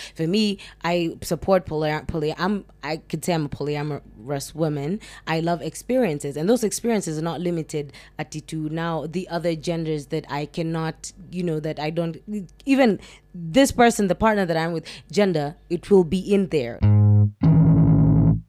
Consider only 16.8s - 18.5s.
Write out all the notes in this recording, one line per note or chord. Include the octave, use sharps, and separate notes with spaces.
G#2
A1 D#3 E3 C#4